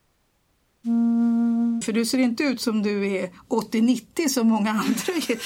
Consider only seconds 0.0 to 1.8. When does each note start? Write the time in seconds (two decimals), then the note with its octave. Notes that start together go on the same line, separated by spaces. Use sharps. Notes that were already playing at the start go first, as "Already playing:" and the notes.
0.84 A#3